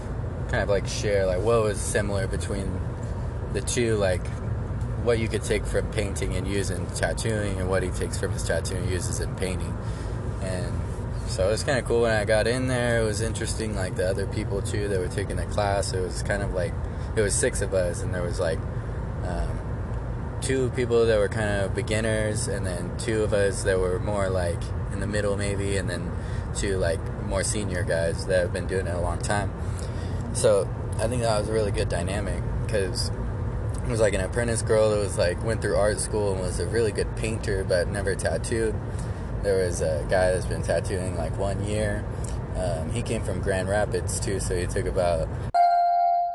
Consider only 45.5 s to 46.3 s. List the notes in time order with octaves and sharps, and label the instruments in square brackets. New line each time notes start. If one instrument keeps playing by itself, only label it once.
[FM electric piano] F5 G5